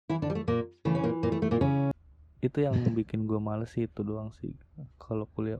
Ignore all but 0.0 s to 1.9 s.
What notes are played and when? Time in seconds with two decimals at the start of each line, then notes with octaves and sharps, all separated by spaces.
0.09 E3 E4
0.22 D3 D4
0.30 G3
0.35 A3
0.47 A#2 A#3
0.85 C#3 E3 A3
0.95 C#4
1.04 A#2 A#3
1.23 A#2 A#3
1.32 A3
1.42 A3
1.51 A#2 A#3
1.61 C#3 C#4